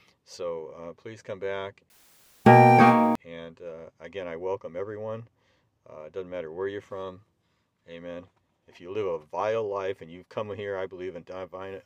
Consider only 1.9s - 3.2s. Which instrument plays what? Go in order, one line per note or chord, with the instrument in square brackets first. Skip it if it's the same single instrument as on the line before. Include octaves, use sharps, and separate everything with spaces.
[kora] B2 A#3 A#4 [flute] G5
[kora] A#3 D#4 C#5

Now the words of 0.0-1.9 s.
So uh, please come back.